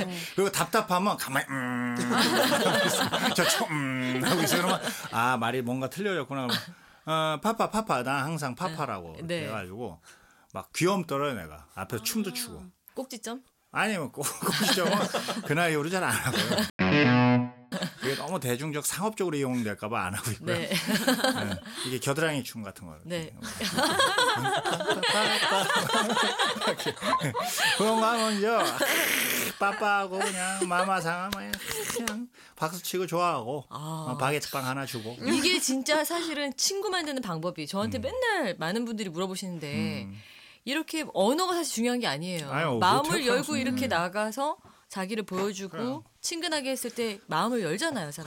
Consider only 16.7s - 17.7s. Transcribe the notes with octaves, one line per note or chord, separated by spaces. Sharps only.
F#2
D3
B2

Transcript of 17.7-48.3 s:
그게 너무 대중적 상업적으로 이용될까봐 안 하고 있고요. 네. 네. 이게 겨드랑이 춤 같은 거. 네. 그런 거 하면 이제 빠빠하고 그냥 마마상하 그냥 박수 치고 좋아하고 아. 어, 바게트빵 하나 주고. 이게 진짜 사실은 친구 만드는 방법이 저한테 맨날 많은 분들이 물어보시는데 이렇게 언어가 사실 중요한 게 아니에요. 아유, 뭐 마음을 열고. 이렇게 네. 나가서 자기를 보여주고 친근하게 했을 때 마음을 열잖아요, 사람.